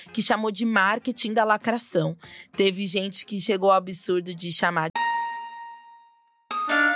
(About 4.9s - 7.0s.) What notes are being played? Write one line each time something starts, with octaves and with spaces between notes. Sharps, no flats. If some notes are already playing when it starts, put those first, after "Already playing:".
A#5
D#6
D4 D#4 F5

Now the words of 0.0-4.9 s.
que chamou de marketing da lacração. Teve gente que chegou ao absurdo de chamar